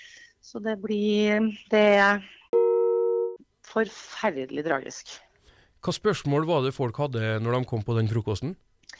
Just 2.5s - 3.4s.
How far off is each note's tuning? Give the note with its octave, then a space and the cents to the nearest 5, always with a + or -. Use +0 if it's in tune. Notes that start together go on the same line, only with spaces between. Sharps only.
F#4 +0 A#4 +0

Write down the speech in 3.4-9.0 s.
forferdelig tragisk. Hva spørsmål var det folk hadde når de kom på den frokosten?